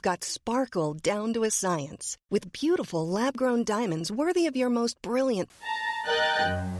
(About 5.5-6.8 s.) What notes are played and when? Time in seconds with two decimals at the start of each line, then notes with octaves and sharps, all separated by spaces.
5.63 A5 A#5
6.07 A#4 D#5 G5 F#6 G6 A6
6.44 F#2